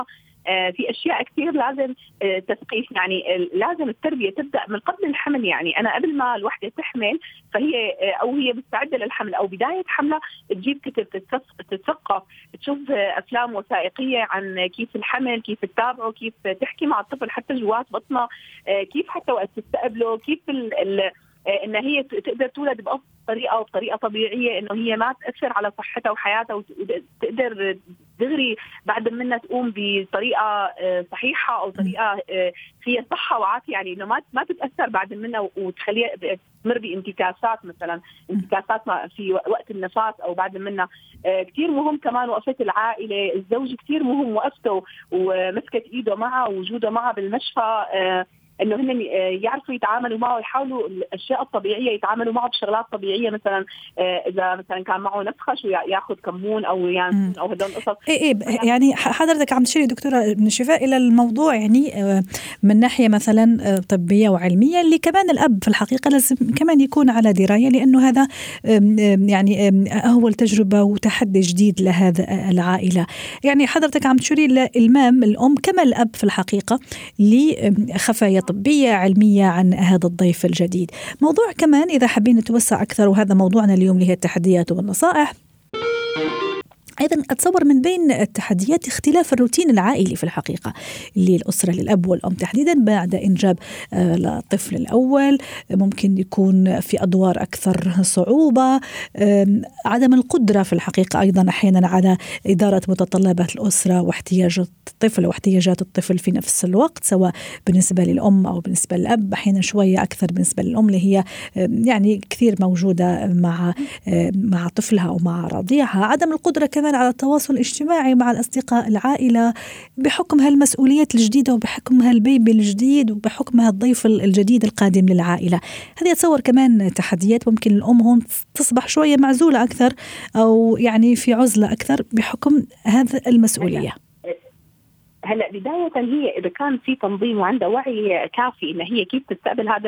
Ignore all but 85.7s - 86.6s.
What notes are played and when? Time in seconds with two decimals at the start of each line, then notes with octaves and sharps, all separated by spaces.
85.74 A4
85.82 A#4
86.16 D#4
86.28 F4
86.40 G4